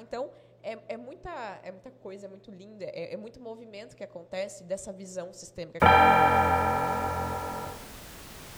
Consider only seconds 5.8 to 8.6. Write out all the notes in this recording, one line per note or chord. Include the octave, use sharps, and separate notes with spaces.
F1 G5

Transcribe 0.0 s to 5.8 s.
Então, é, é, muita, é muita coisa, é muito linda, é, é, muito movimento que acontece dessa visão sistêmica